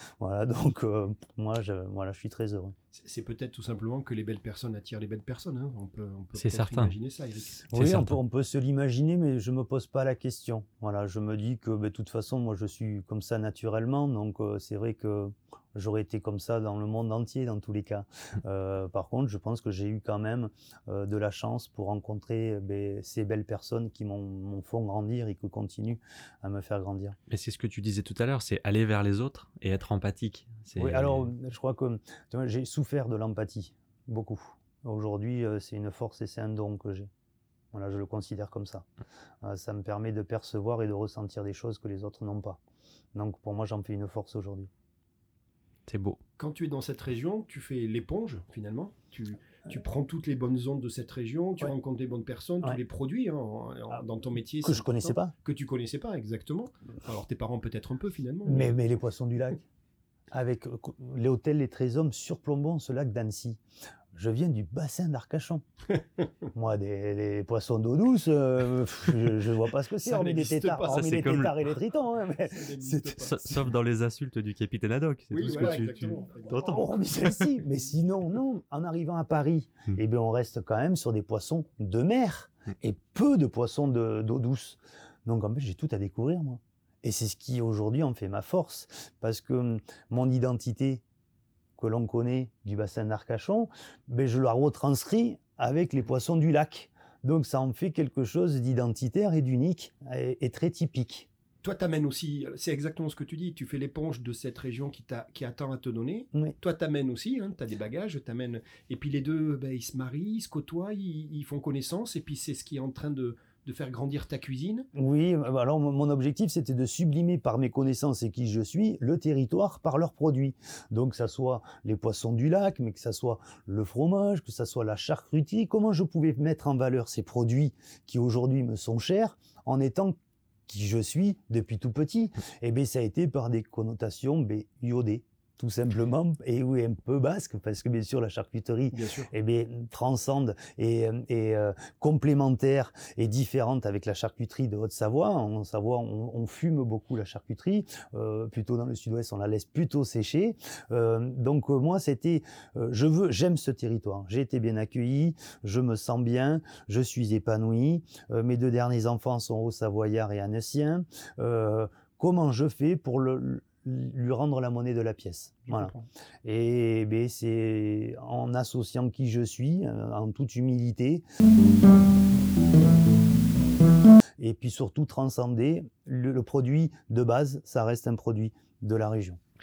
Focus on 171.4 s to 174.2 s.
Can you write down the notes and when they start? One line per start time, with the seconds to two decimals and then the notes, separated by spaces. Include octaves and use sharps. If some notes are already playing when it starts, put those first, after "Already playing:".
Already playing: G1 A3
171.58 G2
171.83 E1 G3
172.07 E1
172.32 E1
172.57 E2
172.73 D#3
172.81 A2 E3
173.06 A2
173.30 B1
173.55 B1
173.80 B1 E3
174.04 A3